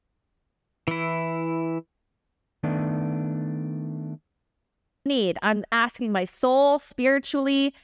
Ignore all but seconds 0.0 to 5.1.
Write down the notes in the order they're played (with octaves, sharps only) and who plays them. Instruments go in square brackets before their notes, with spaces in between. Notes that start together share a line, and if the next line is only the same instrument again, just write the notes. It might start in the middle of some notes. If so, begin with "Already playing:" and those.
[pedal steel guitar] E3 E4
[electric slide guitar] D#3 A3 B3 D4